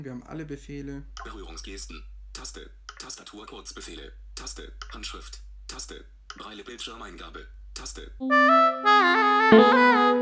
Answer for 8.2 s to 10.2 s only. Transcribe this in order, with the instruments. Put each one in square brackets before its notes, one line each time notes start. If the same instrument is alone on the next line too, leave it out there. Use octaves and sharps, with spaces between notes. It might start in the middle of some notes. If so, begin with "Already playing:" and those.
Already playing: [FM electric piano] C4
[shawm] D5
E5
G#4
F4
A4
G#4
A4
[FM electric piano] A3 [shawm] F4
[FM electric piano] B3 [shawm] G#4
[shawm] C5
B4
G#4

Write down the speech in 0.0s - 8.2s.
Wir haben alle Befehle. Berührungsgesten. Taste. Tastatur-Kurzbefehle. Taste. Handschrift. Taste. Braille Bildschirmeingabe. Taste.